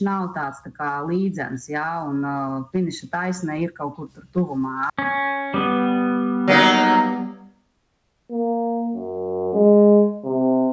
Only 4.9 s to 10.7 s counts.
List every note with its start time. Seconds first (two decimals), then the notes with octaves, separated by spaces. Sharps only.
4.99 C#4
5.54 G3 B3
6.48 F#3 A#3 D#4
8.31 A#3
8.95 F#2
9.54 G#3
10.24 C3